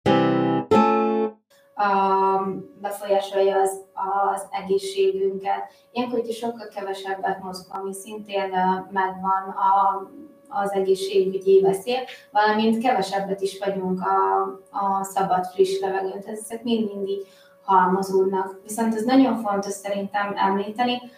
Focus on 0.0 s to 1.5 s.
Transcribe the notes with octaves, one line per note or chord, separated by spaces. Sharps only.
C3 E3 G3
A3 C#4 F4 A4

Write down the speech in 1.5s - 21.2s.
um, befolyásolja az, az egészségünket. Ilyenkor ugye sokkal kevesebbet mozgunk, ami szintén megvan a az egészségügyi veszély, valamint kevesebbet is vagyunk a, a szabad, friss levegőn. Tehát ezek mind-mind így halmozódnak. Viszont ez nagyon fontos szerintem említeni,